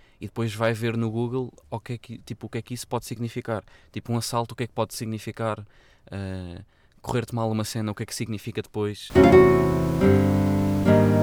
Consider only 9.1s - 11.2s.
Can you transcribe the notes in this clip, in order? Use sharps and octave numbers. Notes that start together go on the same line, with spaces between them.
E2 C3 E3 A3 C#4 F#4
F4
F#4
G2 D3 G3 C4
G#2 D#3 G3 A#3 D4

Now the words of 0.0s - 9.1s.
e depois vai ver no Google o que é que, tipo, o que é que isso pode significar. Tipo, um assalto, o que é que pode significar? ah, correr-te mal uma cena, o que é que significa depois?